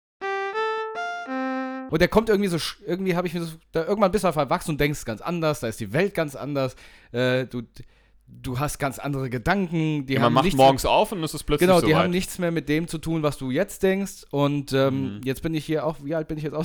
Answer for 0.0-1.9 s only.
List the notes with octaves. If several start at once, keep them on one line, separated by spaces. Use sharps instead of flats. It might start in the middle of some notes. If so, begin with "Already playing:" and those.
G4
A4
F5
C4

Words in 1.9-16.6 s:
Und der kommt irgendwie so, irgendwie habe ich mir so, da irgendwann bist du einfach erwachsen und denkst ganz anders, da ist die Welt ganz anders, äh, du, du hast ganz andere Gedanken, die Ja, haben man macht nichts morgens auf und es ist plötzlich Genau, so die haben weit. nichts mehr mit dem zu tun, was du jetzt denkst. Und ähm, Mhm. jetzt bin ich hier auch, wie alt bin ich jetzt auch?